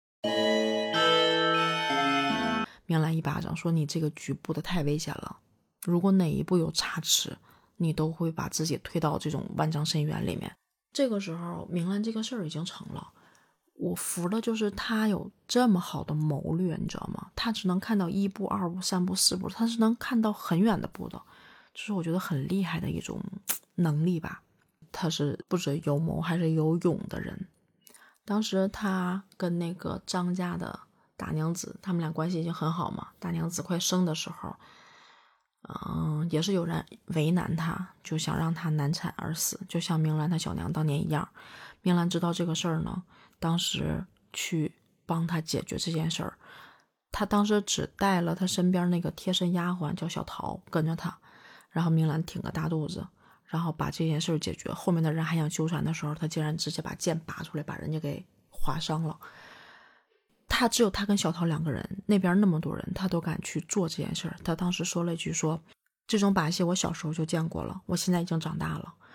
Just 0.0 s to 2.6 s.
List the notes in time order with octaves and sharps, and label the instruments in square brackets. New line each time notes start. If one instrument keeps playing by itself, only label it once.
[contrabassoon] A2 [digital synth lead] D#5 [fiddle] G#5 B5 [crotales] F#7
[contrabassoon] E3 [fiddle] A4 B4 [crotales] E6 G6 G7
[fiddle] F#5 A5 [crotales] D#7
[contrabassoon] C#3 [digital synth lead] F5
[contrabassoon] E2 [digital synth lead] A3